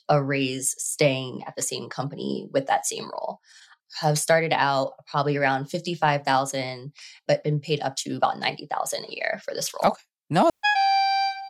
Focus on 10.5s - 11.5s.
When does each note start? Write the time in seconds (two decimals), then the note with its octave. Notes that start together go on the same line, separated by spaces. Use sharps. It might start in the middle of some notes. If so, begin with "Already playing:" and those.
10.64 G#5
10.75 G5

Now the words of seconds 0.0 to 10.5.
a raise staying at the same company with that same role. Have started out probably around 55,000, but been paid up to about 90,000 a year for this role. Okay. No,